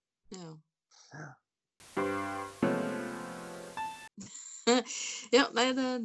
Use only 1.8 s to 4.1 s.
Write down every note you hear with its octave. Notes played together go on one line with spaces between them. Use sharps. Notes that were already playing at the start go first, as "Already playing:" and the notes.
G2 G4 B4 C5
C3 F3 G#3 A3 B3 C#4
A5